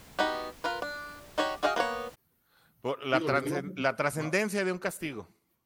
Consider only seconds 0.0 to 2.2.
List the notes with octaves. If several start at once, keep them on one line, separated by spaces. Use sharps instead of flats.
B3 D#4 F#4 G4
F4 A#4 B4
D4
D#4 F#4 G4 C#5
F#4 G#4 D#5 F5 G5
A#3 B3 A#4 C#5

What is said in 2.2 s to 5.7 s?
la, trascendencia de un castigo.